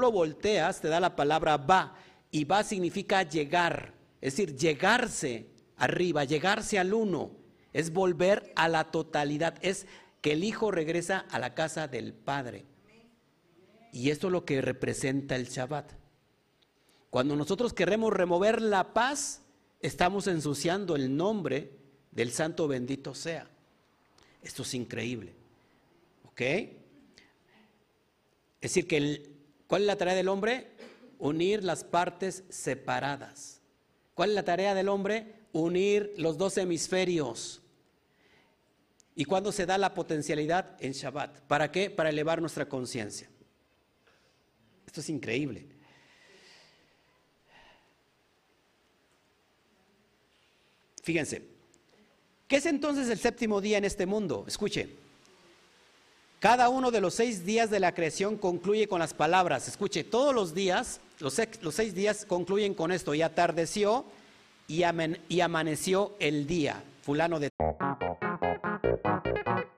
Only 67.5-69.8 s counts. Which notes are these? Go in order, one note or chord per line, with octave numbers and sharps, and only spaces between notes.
D#2
C#3 F#3
F2 A#4
F3 G#3 F#4
F2 G#4
F3 G#3
A#1 A#4
G#2 D#3 F#3 B4
A#1 A#4
G#4
A#2 F#3 B4
B4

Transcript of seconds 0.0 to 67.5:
lo volteas, te da la palabra Ba, y Ba significa llegar, es decir, llegarse arriba, llegarse al uno es volver a la totalidad, es que el Hijo regresa a la casa del Padre. Y esto es lo que representa el Shabbat. Cuando nosotros queremos remover la paz, estamos ensuciando el nombre del Santo bendito sea. Esto es increíble. ¿Ok? Es decir, que ¿cuál es la tarea del hombre? Unir las partes separadas. ¿Cuál es la tarea del hombre? Unir los dos hemisferios. ¿Y cuándo se da la potencialidad? En Shabbat. ¿Para qué? Para elevar nuestra conciencia. Esto es increíble. Fíjense, ¿qué es entonces el séptimo día en este mundo? Escuche, cada uno de los seis días de la creación concluye con las palabras. Escuche, todos los días, los, seis días concluyen con esto. Y atardeció y amaneció el día, fulano de